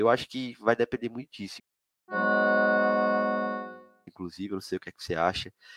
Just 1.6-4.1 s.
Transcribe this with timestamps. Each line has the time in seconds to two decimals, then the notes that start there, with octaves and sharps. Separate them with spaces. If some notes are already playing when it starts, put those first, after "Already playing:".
2.11 G#2 F#3 G#3 B3 F#4